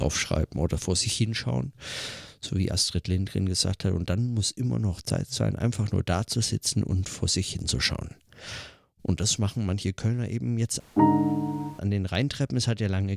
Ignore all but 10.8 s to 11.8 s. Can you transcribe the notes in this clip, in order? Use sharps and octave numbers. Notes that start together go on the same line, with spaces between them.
G#2 D3 A#5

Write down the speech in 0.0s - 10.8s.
aufschreiben oder vor sich hinschauen, so wie Astrid Lindgren gesagt hat. Und dann muss immer noch Zeit sein, einfach nur da zu sitzen und vor sich hinzuschauen. Und das machen manche Kölner eben jetzt